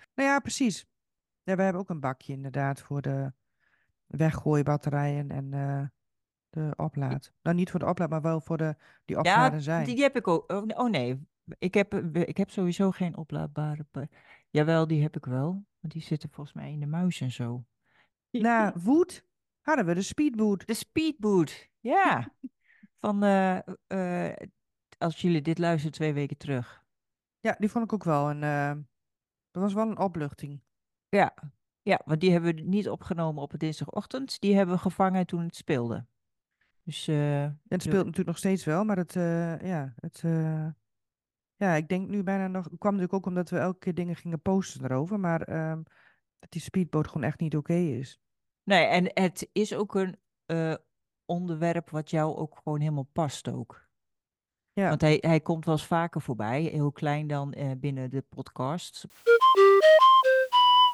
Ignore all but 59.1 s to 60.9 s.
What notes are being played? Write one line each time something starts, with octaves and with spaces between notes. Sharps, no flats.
A#4
C6
G4
D#5
C6
C5
B5